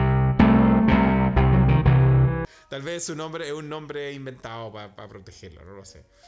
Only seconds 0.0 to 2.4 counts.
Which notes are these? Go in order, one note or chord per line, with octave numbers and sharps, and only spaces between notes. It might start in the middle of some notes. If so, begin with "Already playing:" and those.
Already playing: C2 C3
C2 C3 A3
C2 C3
C2 C3
F#3
D#3
C2 C3 E3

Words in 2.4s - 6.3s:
Tal vez su nombre es un nombre inventado para protegerlo, no lo sé.